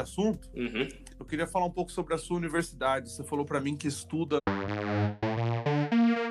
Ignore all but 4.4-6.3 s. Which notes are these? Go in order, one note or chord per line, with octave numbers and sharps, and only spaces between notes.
G2
G#2
A2
A#2
D3
A#3
A#3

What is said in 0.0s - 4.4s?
assunto. Uhum. Eu queria falar um pouco sobre a sua universidade. Você falou para mim que estuda